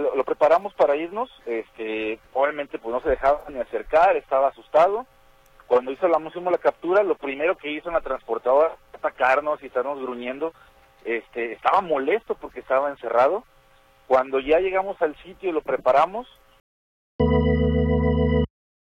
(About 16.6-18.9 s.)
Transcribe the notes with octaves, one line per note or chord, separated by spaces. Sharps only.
D#2 A3 B3 B5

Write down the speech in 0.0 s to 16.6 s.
preparamos para irnos, este, obviamente pues no se dejaba ni acercar, estaba asustado. Cuando hizo la, la captura, lo primero que hizo en la transportadora atacarnos y estarnos gruñendo. Este, estaba molesto porque estaba encerrado cuando ya llegamos al sitio y lo preparamos,